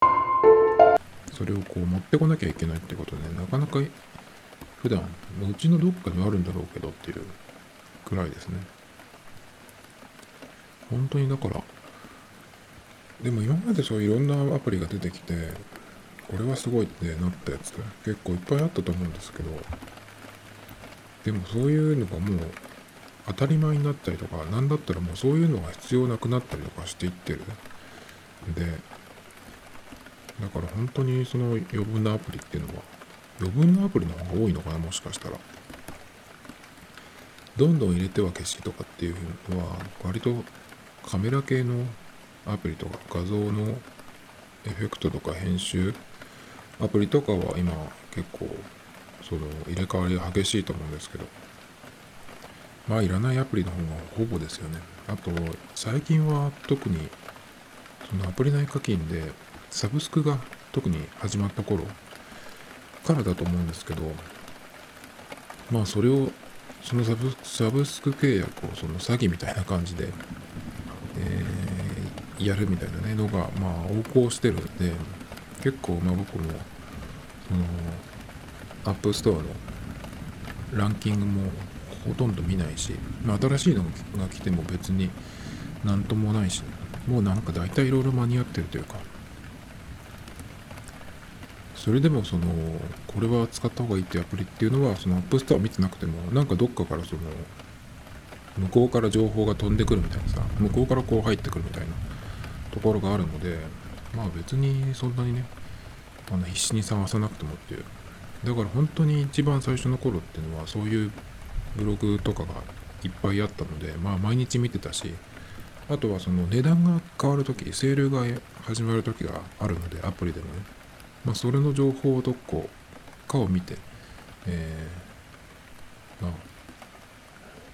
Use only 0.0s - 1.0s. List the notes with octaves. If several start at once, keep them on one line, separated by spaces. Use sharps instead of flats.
C6
A4
F5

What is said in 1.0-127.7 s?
それをこう持ってこなきゃいけないってことで、なかなか普段、うちのどっかにあるんだろうけどっていうくらいですね。本当にだから、でも今までそういろんなアプリが出てきて、これはすごいってなったやつ結構いっぱいあったと思うんですけど、でもそういうのがもう当たり前になったりとか、なんだったらもうそういうのが必要なくなったりとかしていってる。で、だから本当にその余分なアプリっていうのは、余分なアプリの方が多いのかな、もしかしたら。どんどん入れては消しとかっていうのは、割とカメラ系のアプリとか画像のエフェクトとか編集アプリとかは今結構その入れ替わりが激しいと思うんですけど。まあいらないアプリの方がほぼですよね。あと最近は特にそのアプリ内課金でサブスクが特に始まった頃からだと思うんですけどまあそれをそのサブサブスク契約をその詐欺みたいな感じで、えーやるみたいなねのがまあ横行してるんで結構まあ僕もその App Store の ランキングもほとんど見ないし、まあ、新しいのが来ても別になんともないし、もうなんか大体いろいろ間に合ってるというかそれでもその これは使った方がいいっていうアプリっていうのはその App Store 見てなくてもなんかどっかからその 向こうから情報が飛んでくるみたいなさ向こうからこう入ってくるみたいなところがあるのでまあ別にそんなにねあの必死に探さなくてもっていう。だから本当に一番最初の頃っていうのはそういうブログとかがいっぱいあったのでまあ毎日見てたしあとはその値段が変わるときセールが始まるときがあるのでアプリでもね。まあそれの情報をどこかを見てえー、まあ